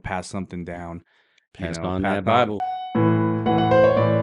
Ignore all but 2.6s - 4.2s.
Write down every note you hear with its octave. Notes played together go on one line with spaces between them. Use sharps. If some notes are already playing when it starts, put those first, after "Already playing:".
Already playing: F#5
A2 E3
A2 E3 F#5
F#5
C5
C#5
A2 E3 D5